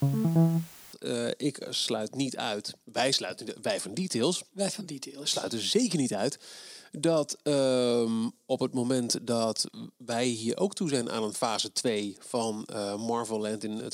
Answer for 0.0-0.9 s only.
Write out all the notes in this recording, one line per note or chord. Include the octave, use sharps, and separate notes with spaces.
C#3
A3
E3
E3